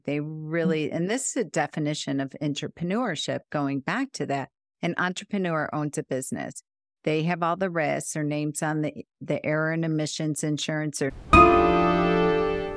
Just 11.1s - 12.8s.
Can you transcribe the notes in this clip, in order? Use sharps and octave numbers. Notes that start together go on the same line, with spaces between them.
F3 C#4 D4 E4 F4 G4 A4 D#6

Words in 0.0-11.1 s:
They mm. really, and this is a definition of entrepreneurship going back to that. An entrepreneur owns a business. They have all the risks, their names on the, the error and omissions insurance, their